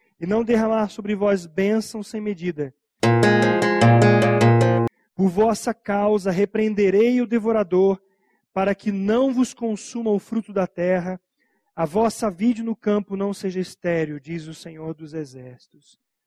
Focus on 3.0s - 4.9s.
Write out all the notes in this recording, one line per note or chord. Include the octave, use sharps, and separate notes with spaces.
A#2
G#3
F3
G#3
A#2
G#3
A#2
A#2
F3